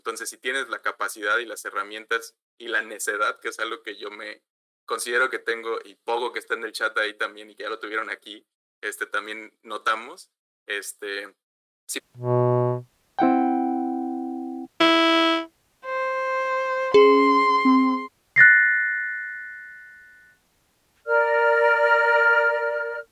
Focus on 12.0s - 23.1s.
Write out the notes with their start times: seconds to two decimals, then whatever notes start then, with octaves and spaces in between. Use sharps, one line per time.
12.17 B2
13.19 C4 E4 F#5 G5
14.80 E4
15.85 C5
16.94 C#4 G#4 C6
17.65 C4
18.36 F#6 A6 A#6 C7
21.06 A#4 D5 F6